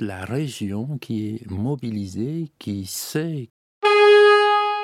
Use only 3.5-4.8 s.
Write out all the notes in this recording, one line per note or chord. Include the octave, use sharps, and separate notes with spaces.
G#4